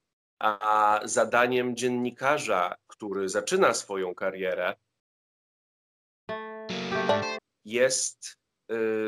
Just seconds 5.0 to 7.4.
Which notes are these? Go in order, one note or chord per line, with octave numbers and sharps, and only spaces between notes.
A3
F#3 A#3
A3 G4
G#2 A3 D4
C5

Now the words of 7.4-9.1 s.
jest